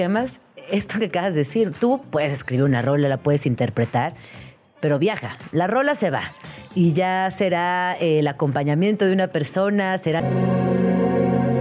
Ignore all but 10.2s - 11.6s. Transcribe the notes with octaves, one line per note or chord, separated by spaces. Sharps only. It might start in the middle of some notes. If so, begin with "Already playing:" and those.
Already playing: F2 C3 F#3 A#3 F#4 A#4 C5 C#5
F#4